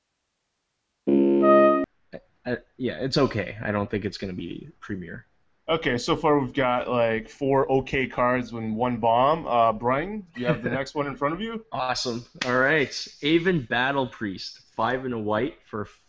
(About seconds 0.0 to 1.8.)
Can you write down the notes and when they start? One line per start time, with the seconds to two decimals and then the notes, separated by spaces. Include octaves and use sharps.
1.07 C#2
1.43 D#5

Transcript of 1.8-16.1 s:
I, I, yeah, it's okay. I don't think it's going to be premier. Okay, so far we've got like four okay cards and one bomb. Uh, Brian, you have the next one in front of you? Awesome. All right, Aven Battle Priest, five and a white for